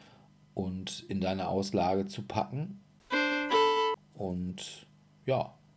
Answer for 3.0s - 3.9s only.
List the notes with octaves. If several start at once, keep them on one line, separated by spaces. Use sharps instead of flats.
D4 C5
A4 B5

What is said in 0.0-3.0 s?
und in deine Auslage zu packen.